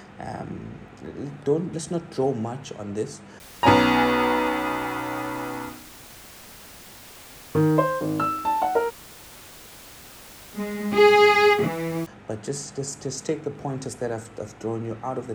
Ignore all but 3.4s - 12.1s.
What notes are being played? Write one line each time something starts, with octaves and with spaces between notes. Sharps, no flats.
B1 B3 C#4 G#5 A#5
D#3
C5
G#1
E6
A5
F#5
A#4
G#3
G#4
E3